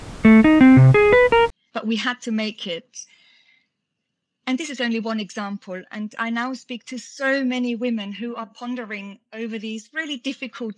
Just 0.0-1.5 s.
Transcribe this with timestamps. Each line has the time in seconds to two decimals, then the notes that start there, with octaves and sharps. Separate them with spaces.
0.25 A3
0.44 D#4
0.61 C4
0.77 C3
0.94 G#4
1.13 B4
1.32 A#4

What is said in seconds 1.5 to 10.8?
but we had to make it. And this is only one example. And I now speak to so many women who are pondering over these really difficult